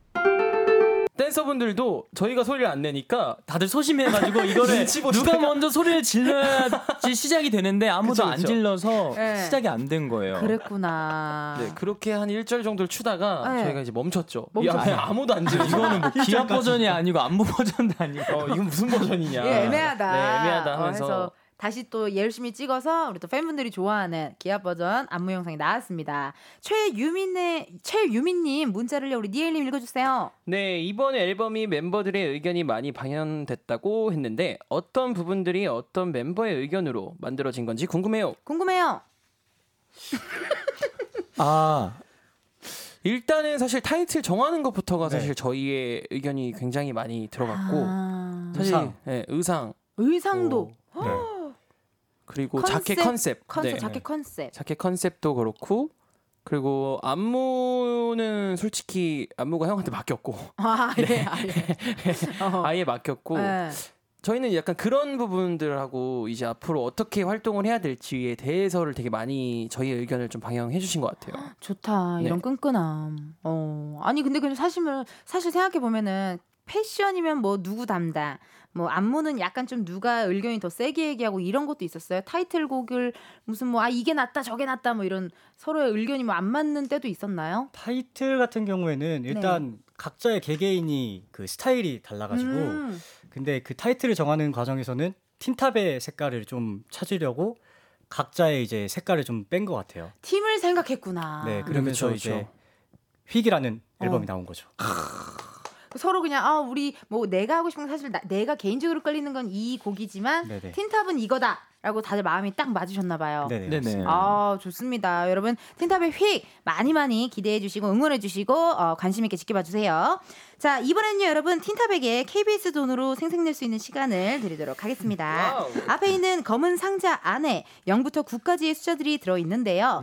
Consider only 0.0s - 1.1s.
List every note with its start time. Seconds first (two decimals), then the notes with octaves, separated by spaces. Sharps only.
0.15 F4
0.25 G4
0.39 A4
0.53 A4
0.67 A4
0.80 G4